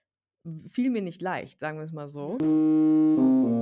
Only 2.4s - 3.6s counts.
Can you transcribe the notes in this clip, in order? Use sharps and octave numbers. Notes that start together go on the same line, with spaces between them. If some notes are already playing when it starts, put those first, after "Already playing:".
Already playing: D#3
C3
A#2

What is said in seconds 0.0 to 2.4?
fiel mir nicht leicht, sagen wir es mal so.